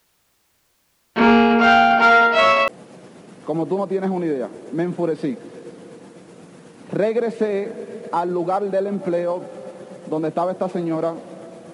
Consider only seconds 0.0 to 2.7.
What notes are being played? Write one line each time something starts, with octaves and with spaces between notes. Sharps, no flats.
A#3 G#4
F5 G5
A#4 F5
C#5 E5